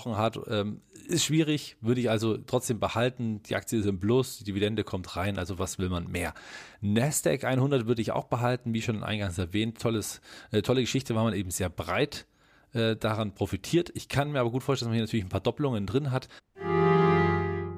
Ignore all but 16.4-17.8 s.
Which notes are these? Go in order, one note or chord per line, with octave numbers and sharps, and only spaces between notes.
F#2 E3 G#3 F4 G4 G#4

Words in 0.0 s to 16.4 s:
hat, ähm, ist schwierig, würde ich also trotzdem behalten. Die Aktie ist im Plus, die Dividende kommt rein, also was will man mehr? Nasdaq 100 würde ich auch behalten, wie schon eingangs erwähnt, tolles, äh, tolle Geschichte, weil man eben sehr breit äh, daran profitiert. Ich kann mir aber gut vorstellen, dass man hier natürlich ein paar Doppelungen drin hat,